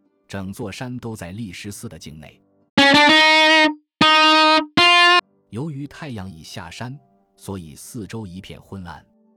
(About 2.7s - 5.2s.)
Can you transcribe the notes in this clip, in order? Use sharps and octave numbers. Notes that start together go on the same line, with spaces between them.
C#4
D4
D#4
D#4
F4